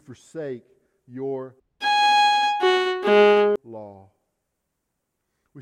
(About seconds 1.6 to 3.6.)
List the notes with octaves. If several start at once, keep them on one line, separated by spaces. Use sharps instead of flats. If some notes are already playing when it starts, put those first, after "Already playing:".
G#5
F#4
G#3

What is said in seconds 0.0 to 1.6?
forsake your